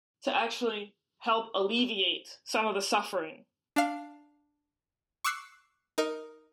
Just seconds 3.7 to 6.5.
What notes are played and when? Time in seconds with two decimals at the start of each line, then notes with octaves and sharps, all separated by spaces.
3.76 D4 F5
5.24 C#6 D6 E6 F#6 C7 C#7
5.98 D#4 A#4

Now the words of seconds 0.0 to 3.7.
to actually help alleviate some of the suffering